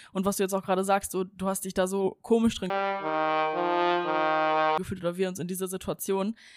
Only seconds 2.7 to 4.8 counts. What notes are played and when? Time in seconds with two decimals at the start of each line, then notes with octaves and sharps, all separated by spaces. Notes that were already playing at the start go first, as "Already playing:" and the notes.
Already playing: G3
3.02 D#3
3.54 F3
4.06 D#3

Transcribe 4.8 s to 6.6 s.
gefühlt oder wir uns in dieser Situation.